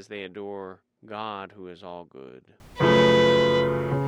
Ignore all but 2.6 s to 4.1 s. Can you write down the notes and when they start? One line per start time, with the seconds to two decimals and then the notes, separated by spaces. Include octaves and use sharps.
2.80 F#2 C#3 F3 A3 B4
3.91 C#3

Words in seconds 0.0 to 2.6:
as they adore God who is all good.